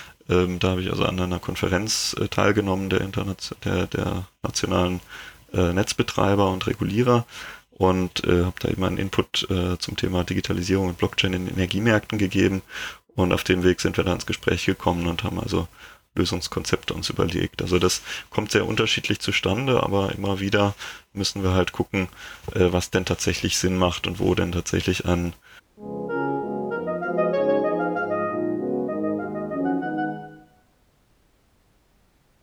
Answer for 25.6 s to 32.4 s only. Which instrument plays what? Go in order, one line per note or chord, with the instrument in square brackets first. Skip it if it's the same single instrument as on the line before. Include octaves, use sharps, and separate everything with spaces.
[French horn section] F2 C#3 G#3 B3
[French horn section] C#3 F#3 C#4 F4 G#4 [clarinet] A#4
[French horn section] F#2 C#3 G#3 B3 F#4
[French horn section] F2 F3 B3 D#4 [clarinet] A#4
[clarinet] D#5
[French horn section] F3 G#3 B3 F#4 B4 [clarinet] F5
[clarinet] D#5
[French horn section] F#2 C#3 G#3 D#4 G#4 [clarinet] C#5
[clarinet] C#5
[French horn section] F3 B3 D#4 G#4 [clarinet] D#5
[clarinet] F5
[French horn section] G#2 F3 G#3 [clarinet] F5
[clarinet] D#5
[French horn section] A#2 F3 G#3 D#4 F#4
F#2 C#3 G#3 B3 F#4
[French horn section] G#2 D#3 G#3 D#4 A#4 [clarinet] D#5
[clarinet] D#5
[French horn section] D#2 D#3 G#3 D#4 F#4 [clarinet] F5
[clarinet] D#5
[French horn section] F2 D#3 F#3 C#4 [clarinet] D#5
[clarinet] F#5
[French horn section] D#3 G#3 B3 D#4 [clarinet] F#5
[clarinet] F#5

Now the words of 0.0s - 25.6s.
Ähm, da habe ich also an einer Konferenz äh, teilgenommen der, Internet der, der nationalen äh, Netzbetreiber und Regulierer und äh, habe da eben einen Input äh, zum Thema Digitalisierung und Blockchain in Energiemärkten gegeben. Und auf dem Weg sind wir dann ins Gespräch gekommen und haben also Lösungskonzepte uns überlegt. Also das kommt sehr unterschiedlich zustande, aber immer wieder müssen wir halt gucken, äh, was denn tatsächlich Sinn macht und wo denn tatsächlich ein,